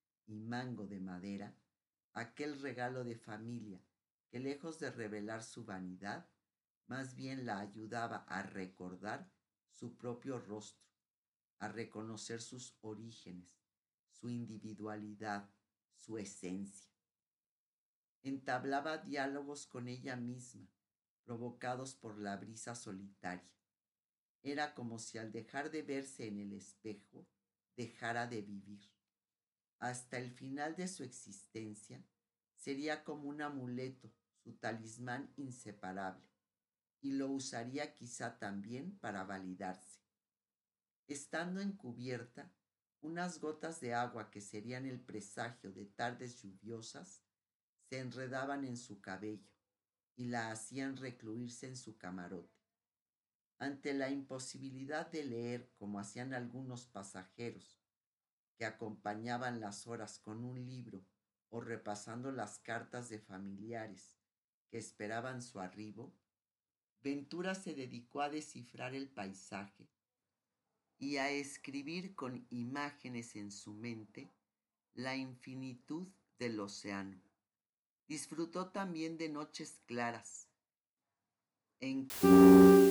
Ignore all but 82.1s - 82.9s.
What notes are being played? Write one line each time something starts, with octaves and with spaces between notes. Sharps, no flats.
F#2 G4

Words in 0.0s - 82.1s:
y mango de madera, aquel regalo de familia que lejos de revelar su vanidad, más bien la ayudaba a recordar su propio rostro, a reconocer sus orígenes, su individualidad, su esencia entablaba diálogos con ella misma, provocados por la brisa solitaria. Era como si al dejar de verse en el espejo, dejara de vivir. Hasta el final de su existencia, sería como un amuleto, su talismán inseparable, y lo usaría quizá también para validarse. Estando encubierta, unas gotas de agua que serían el presagio de tardes lluviosas se enredaban en su cabello y la hacían recluirse en su camarote. Ante la imposibilidad de leer como hacían algunos pasajeros que acompañaban las horas con un libro o repasando las cartas de familiares que esperaban su arribo, Ventura se dedicó a descifrar el paisaje y a escribir con imágenes en su mente la infinitud del océano. Disfrutó también de noches claras, en